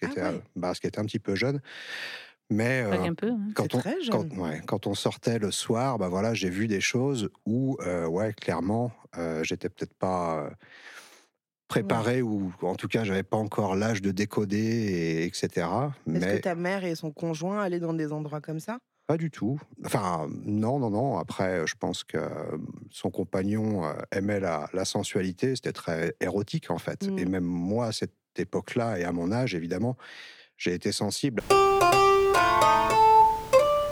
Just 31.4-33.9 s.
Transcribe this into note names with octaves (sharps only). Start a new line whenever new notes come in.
G4
F4
G4
A2 A3 F4
D#4
A4
C5
D5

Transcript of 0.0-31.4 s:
Ah était, ouais. euh, bah, ce qui était un petit peu jeune. Mais euh, peu. hein. quand on, très jeune. quand, ouais, quand on sortait le soir, bah voilà, j'ai vu des choses où, euh, ouais, clairement, euh, j'étais peut-être pas préparé ou en tout cas, j'avais pas encore l'âge de décoder, et, etc. Est-ce Mais que ta mère et son conjoint allaient dans des endroits comme ça? Pas du tout. Enfin, non, non, non. Après, je pense que son compagnon euh, aimait la, la sensualité. C'était très érotique, en fait. Mm. Et même moi, à cette époque-là et à mon âge, évidemment, j'ai été sensible